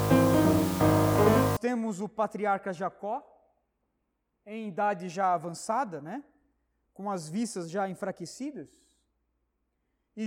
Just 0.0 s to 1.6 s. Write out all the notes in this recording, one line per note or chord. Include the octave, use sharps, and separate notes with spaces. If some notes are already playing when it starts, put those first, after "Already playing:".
Already playing: G#1
E3 C4
D#4
F#2
G#1 D#4
G#1 G#3
A3
C4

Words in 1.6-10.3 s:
temos o patriarca Jacó, em idade já avançada, né? com as vistas já enfraquecidas. E